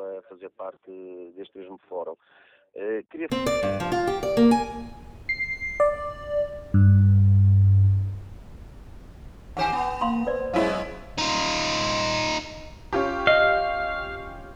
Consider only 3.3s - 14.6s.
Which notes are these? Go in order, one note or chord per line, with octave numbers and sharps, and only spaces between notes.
C4
D5
G2
F3
F4
G4
D5
A#3
G#5
C7
D5
G2
D#3 G4 C5 F#5 G#5
B3
A#3 F5 B5 C6
B4 C5 D5
F#3 G#3 B3 C#4 E4 F5
D#4 F4
C#4 F4 G4
D#5 F5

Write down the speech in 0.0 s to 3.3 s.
a fazer parte deste mesmo fórum. Queria